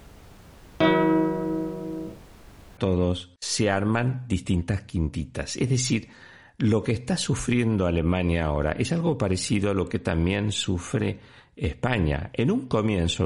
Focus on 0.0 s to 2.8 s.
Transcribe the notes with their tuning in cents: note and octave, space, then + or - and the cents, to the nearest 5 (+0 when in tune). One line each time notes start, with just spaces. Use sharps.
D#3 +40 F#3 +0 E4 -45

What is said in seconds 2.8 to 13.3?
todos, se arman distintas quintitas. Es decir, lo que está sufriendo Alemania ahora es algo parecido a lo que también sufre España. En un comienzo,